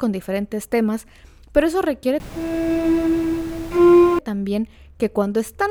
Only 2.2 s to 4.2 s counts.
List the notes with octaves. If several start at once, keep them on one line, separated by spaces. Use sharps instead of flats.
E4
F4